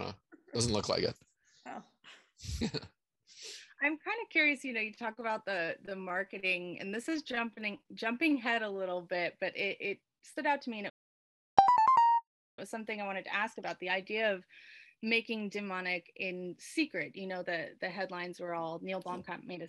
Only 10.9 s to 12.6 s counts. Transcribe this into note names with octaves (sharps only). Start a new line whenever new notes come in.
G5
B5
A5
C6
A#5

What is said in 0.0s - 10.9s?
No. Doesn't look like it. Oh. I'm kind of curious, you know, you talk about the the marketing and this is jumping jumping head a little bit, but it, it stood out to me and it